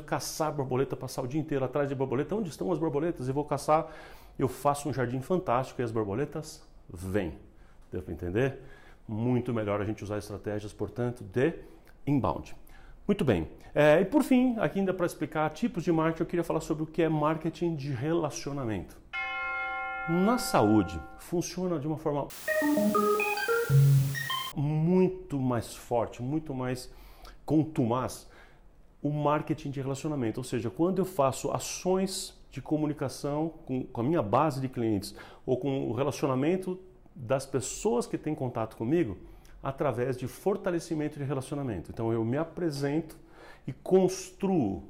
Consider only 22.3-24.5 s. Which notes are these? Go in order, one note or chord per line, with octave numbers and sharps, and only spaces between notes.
D#5
D4
G#3
G#4
G#5
G6
A#4
C#3
A#6
C6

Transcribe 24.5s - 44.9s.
muito mais forte, muito mais contumaz o marketing de relacionamento. Ou seja, quando eu faço ações de comunicação com, com a minha base de clientes ou com o relacionamento das pessoas que têm contato comigo através de fortalecimento de relacionamento. Então eu me apresento e construo